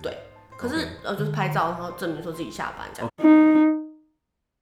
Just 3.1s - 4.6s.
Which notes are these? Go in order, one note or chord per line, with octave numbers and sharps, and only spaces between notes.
D#4